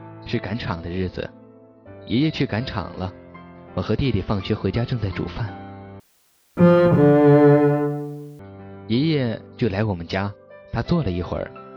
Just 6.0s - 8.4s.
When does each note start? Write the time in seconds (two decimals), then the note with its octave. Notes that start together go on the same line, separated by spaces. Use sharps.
6.59 F3
6.96 D3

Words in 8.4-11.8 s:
爷爷就来我们家。他坐了一会儿，